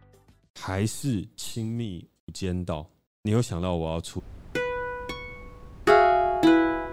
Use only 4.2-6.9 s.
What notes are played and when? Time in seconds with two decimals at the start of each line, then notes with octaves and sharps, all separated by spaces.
4.55 B4
5.09 C#6
5.87 F#4 G#4 E5 F5
6.43 E4 B4